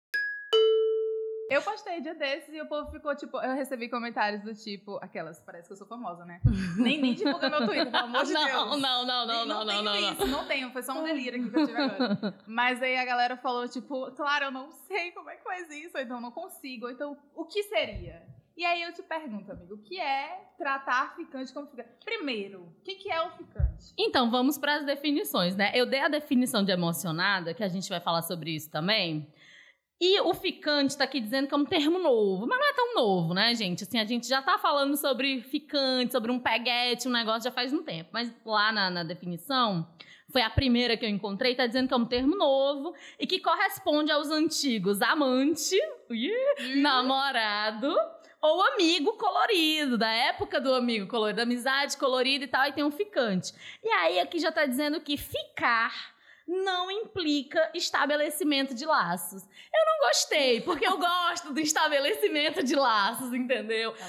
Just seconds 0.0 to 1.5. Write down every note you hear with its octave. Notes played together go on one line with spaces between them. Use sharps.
G#6
A4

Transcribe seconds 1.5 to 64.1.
Eu postei dia desses e o povo ficou tipo. Eu recebi comentários do tipo. Aquelas, parece que eu sou famosa, né? nem, nem divulga meu Twitter, pelo amor de não, Deus. não, não, não, não, não, tenho não, não. isso, não tenho, foi só um delírio aqui que eu tive agora. Mas aí a galera falou, tipo, claro, eu não sei como é que faz isso, ou então não consigo, ou então o que seria? E aí eu te pergunto, amigo, o que é tratar ficante como ficante? Primeiro, o que, que é o ficante? Então, vamos para as definições, né? Eu dei a definição de emocionada, que a gente vai falar sobre isso também. E o ficante tá aqui dizendo que é um termo novo, mas não é tão novo, né, gente? Assim, a gente já tá falando sobre ficante, sobre um peguete, um negócio já faz um tempo. Mas lá na, na definição, foi a primeira que eu encontrei, tá dizendo que é um termo novo e que corresponde aos antigos amante, namorado ou amigo colorido, da época do amigo colorido, da amizade colorida e tal, e tem um ficante. E aí aqui já tá dizendo que ficar não implica estabelecimento de laços. Eu não gostei, porque eu gosto do estabelecimento de laços, entendeu?